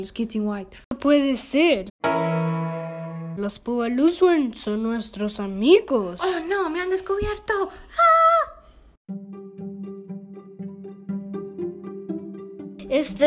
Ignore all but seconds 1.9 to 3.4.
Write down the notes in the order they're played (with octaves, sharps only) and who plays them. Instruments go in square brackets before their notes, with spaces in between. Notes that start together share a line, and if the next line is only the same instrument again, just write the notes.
[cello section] E3 [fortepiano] C#4 E4 [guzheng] A#4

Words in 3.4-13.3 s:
los Bubaluz son, son nuestros amigos. ¡Oh, no! ¡Me han descubierto! ¡Ah! Este